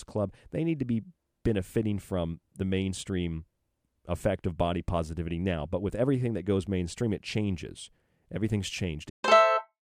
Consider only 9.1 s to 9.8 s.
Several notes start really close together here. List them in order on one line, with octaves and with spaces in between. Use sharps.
C5 A4 E5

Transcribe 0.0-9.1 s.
club, they need to be benefiting from the mainstream effect of body positivity now. But with everything that goes mainstream, it changes. Everything's changed.